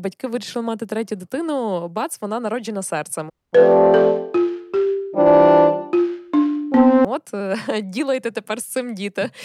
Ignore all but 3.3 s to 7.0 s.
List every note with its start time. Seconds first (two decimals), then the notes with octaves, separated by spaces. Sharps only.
3.54 F3 A3 C4 G4 B4 D5
3.94 A4
4.34 F4
4.74 G4
5.14 E3 G3 D4 F4 C5
5.93 F4
6.33 D4
6.73 B3 C4